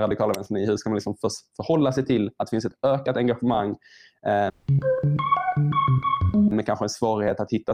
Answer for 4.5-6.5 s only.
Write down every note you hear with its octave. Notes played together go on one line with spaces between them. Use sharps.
C#3
C5
D3
C#6
F#5
D3
C#6
C3
C#6
F#2
G#3